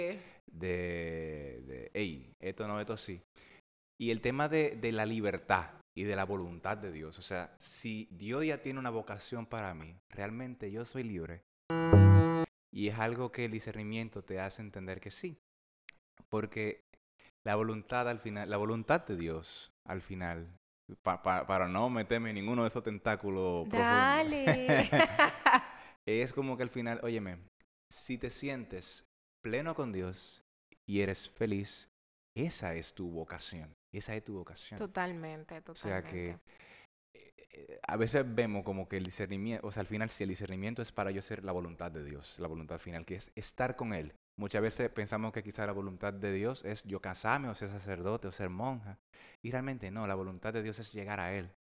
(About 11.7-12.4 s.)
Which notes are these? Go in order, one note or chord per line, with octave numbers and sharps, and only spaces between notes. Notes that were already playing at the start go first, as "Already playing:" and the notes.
Already playing: E3
G2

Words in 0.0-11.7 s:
Sí, de, de, hey, esto no, esto sí. Y el tema de, de la libertad y de la voluntad de Dios. O sea, si Dios ya tiene una vocación para mí, realmente yo soy libre.